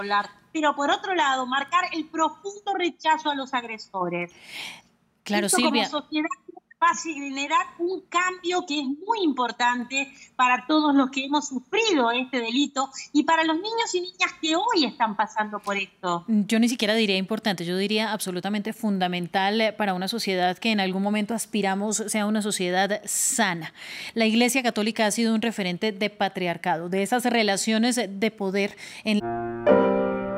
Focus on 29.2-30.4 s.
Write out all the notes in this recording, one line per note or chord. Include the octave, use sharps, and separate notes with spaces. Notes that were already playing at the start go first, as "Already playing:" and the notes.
Already playing: A#2 F4
G3 C4 A#4 D5